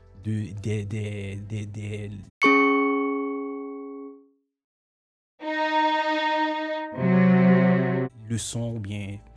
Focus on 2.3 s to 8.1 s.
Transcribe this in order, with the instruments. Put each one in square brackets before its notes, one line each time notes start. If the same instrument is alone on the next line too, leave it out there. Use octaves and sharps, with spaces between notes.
[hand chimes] C#4 G#4 C#6 C#7
[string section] D#4
C3 F#3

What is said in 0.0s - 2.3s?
de, des, des- des-